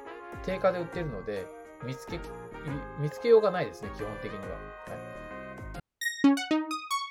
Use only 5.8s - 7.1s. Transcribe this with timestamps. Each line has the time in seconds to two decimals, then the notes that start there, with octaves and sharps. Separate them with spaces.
6.01 A#6
6.24 C#4
6.37 F#5
6.51 D#4
6.71 D#6
6.91 C#6